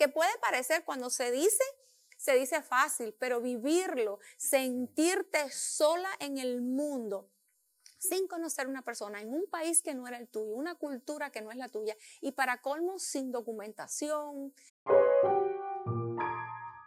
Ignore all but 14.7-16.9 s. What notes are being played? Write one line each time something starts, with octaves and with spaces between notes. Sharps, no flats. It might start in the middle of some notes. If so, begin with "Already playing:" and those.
B4 C#5 D#5 G#5 C6 D6
F#4 G4 F#5 G5
A#2 D6
A5 A#5 C6 D#6 G#6 D7